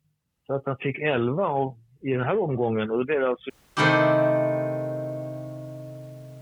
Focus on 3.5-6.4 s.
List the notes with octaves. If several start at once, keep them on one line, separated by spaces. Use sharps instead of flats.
C3 D#3 A3 D#4 E4 G4